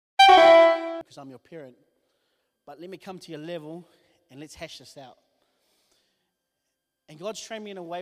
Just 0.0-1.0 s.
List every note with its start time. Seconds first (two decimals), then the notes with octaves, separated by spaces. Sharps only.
0.20 G5
0.28 F#4
0.37 E4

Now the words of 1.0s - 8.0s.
because I'm your parent, but let me come to your level and let's hash this out. And God's trained me in a way